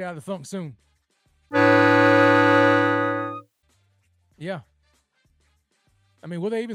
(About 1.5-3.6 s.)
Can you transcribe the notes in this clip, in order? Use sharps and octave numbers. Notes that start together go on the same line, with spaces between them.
A2 D4 B4 C#5 D#6